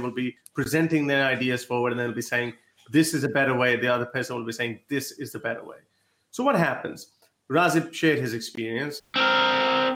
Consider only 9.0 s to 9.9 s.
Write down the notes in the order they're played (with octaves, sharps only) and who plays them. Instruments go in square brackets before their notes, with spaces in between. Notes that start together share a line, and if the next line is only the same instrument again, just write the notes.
[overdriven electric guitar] C4 A#4